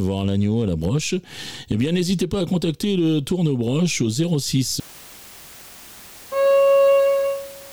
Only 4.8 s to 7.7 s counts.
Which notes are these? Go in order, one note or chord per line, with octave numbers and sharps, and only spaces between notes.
C#5